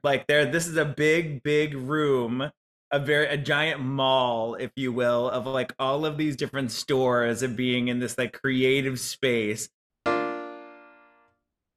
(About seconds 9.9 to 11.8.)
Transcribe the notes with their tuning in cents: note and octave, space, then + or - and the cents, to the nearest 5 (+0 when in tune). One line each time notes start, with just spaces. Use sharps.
A#3 +0 D4 -5 F4 +0